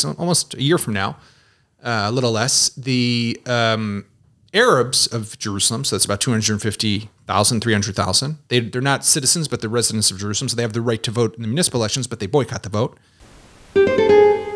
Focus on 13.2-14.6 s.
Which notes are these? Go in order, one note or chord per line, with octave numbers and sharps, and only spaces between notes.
G4
C5
A4
G#4